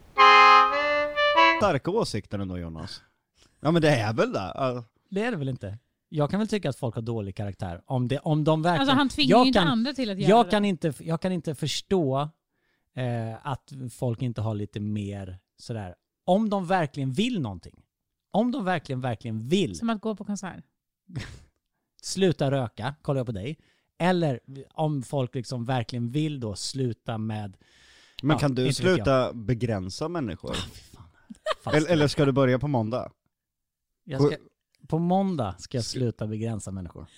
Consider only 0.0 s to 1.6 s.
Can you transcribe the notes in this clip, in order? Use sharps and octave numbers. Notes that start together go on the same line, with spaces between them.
C4 G#4 C6
D4
D5
E4 C#5 B5